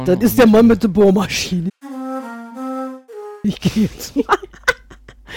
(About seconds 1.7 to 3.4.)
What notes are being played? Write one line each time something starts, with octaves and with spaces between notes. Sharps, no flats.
C#4
C4
A#3
C4
A#4
G#4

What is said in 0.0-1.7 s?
Das ist der Mann mit der Bohrmaschine.